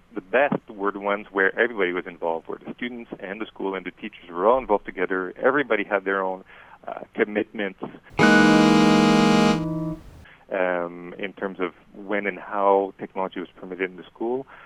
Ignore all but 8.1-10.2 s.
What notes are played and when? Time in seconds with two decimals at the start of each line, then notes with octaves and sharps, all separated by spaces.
8.19 E3 G#3 A#3 D#4 G#4 F#6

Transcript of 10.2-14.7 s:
um, in terms of when and how technology was permitted in the school.